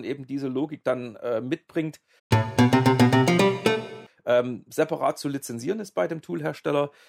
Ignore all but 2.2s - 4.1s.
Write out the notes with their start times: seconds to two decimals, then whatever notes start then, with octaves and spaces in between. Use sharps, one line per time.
2.32 A2
2.59 B2
2.73 C3
2.86 C3
2.99 B2
3.13 C3
3.28 F3
3.39 G3
3.66 A3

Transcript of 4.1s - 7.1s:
ähm, separat zu lizenzieren ist bei dem Toolhersteller.